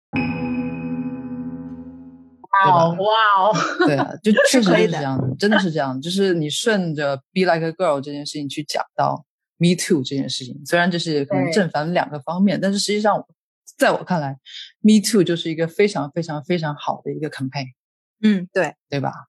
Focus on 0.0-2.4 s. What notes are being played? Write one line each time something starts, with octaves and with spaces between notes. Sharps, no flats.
E2 C3 D#7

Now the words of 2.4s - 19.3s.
哇哦，哇哦，对啊，就确实是这样，真的是这样。就是你顺着 “be like a girl” 这件事情去讲到 “me too” 这件事情，虽然这是可能正反两个方面，但是实际上，在我看来，“me too” 就是一个非常非常非常好的一个 campaign。嗯，对，对吧？